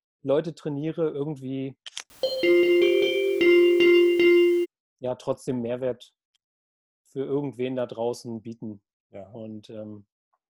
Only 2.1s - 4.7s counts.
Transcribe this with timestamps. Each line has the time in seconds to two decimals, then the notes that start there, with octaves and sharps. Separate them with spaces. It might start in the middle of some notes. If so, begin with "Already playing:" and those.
2.23 C5
2.43 F4
2.63 F4
2.82 G4
3.02 G4
3.41 F4
3.80 F4
4.19 F4